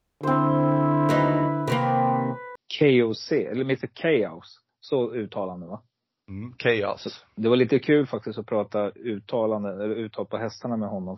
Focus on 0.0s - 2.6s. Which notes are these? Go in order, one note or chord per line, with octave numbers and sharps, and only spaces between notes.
D3 C4 E4 C5
D#2 F#3 D#4 B4
C3 D#3 A#3 B4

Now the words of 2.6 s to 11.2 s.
KOC, eller Mr Chaos. Så uttalande va? Mm, chaos. Det var lite kul faktiskt att prata uttalande, eller uttal på hästarna med honom.